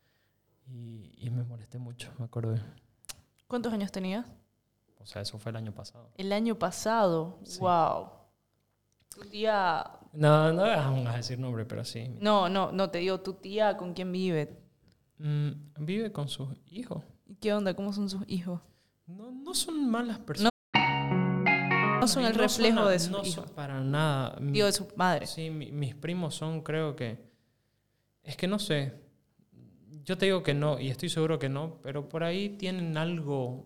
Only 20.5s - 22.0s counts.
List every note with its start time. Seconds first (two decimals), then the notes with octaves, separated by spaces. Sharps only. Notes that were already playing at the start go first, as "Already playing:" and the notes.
20.75 C#2 F#5 A#5
21.11 F#3
21.46 C#3 F5 G#5
21.71 F#4 A#4
21.83 G#3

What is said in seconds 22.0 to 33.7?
No son el reflejo a- de sus No hijos. son para nada. Digo, de su madre. Sí, mi- mis primos son, creo que. Es que no sé. Yo te digo que no, y estoy seguro que no, pero por ahí tienen algo